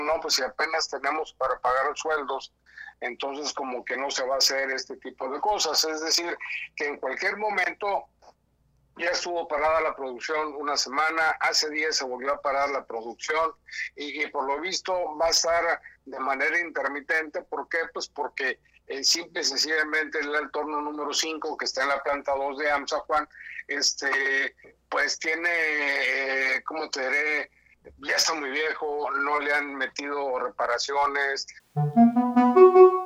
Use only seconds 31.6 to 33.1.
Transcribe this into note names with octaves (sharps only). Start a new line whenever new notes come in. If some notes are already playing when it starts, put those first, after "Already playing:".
D3
A#3
B3
B3
F#4
F#4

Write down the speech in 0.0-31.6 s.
no, pues si apenas tenemos para pagar los sueldos, entonces como que no se va a hacer este tipo de cosas. Es decir, que en cualquier momento ya estuvo parada la producción una semana, hace días se volvió a parar la producción y, por lo visto va a estar de manera intermitente. ¿Por qué? Pues porque eh, simple y sencillamente el entorno número 5 que está en la planta 2 de AMSA, Juan, este, pues tiene, eh, ¿cómo te diré? Ya está muy viejo, no le han metido reparaciones,